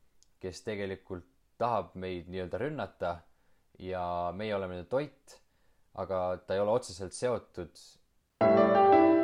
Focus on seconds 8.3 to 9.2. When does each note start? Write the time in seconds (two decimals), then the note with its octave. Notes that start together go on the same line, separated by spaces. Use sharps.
8.41 A2 G3 E5
8.57 D5
8.75 G4
8.92 E4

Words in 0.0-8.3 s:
kes tegelikult tahab meid nii-öelda rünnata ja meie oleme nende toit, aga ta ei ole otseselt seotud